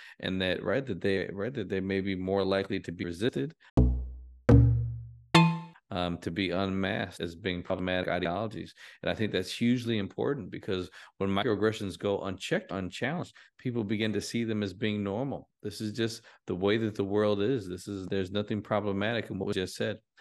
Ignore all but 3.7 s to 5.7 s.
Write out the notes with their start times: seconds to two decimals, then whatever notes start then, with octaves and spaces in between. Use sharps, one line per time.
3.77 B1
4.49 C#2 A#2
5.35 E3 A5 C6 D#7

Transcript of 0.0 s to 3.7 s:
and that right that they right that they may be more likely to be resisted